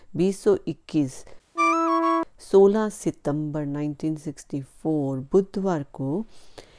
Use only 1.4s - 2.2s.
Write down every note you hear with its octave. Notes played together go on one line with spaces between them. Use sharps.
E4 D6
E6
C#6
C#6